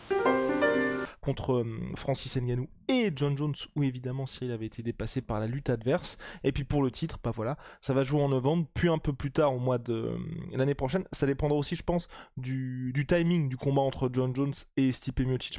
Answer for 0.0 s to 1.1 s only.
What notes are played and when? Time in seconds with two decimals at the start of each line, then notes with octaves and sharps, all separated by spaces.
0.10 G4
0.19 A#4
0.25 C3 G4 C5
0.49 D4
0.61 A#4 D5
0.73 C3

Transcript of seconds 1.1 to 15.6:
contre euh, Francis Ngannou et John Jones, où évidemment Cyril avait été dépassé par la lutte adverse. Et puis pour le titre, bah voilà, ça va jouer en novembre, puis un peu plus tard au mois de euh, l'année prochaine. Ça dépendra aussi, je pense, du, timing du combat entre John Jones et Stipe Miocic.